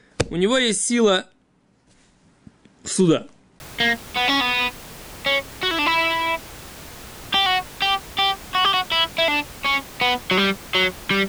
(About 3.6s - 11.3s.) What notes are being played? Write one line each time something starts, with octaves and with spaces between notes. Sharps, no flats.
A#3
B3
C#4
B3
C#4
F#4
E4
D4
E4
G4
F#4
G4
G4
F#4
G4
F#4
E4
E4
D4
C#4
B3
F#3
G3
F#3
G3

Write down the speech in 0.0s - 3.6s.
у него есть сила суда.